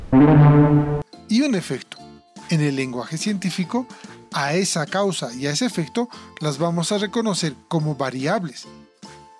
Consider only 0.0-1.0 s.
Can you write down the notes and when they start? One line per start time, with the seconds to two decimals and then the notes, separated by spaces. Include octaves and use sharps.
0.13 C3
0.20 D3
0.27 D#3
0.35 D3